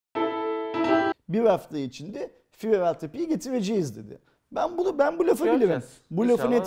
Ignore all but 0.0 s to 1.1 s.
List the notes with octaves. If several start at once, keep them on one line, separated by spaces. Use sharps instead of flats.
E4 A4
E4
E4
G4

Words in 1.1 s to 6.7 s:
Bir hafta içinde fiber altyapıyı getireceğiz dedi. Ben bunu ben bu lafı Göreceğiz. bilirim. Bu lafın İnşallah.